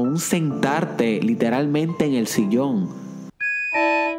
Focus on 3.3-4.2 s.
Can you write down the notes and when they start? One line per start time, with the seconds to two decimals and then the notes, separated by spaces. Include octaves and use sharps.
3.41 G#6 D#7
3.74 E4 D5 A5 A#6 D7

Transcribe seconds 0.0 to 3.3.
un sentarte literalmente en el sillón.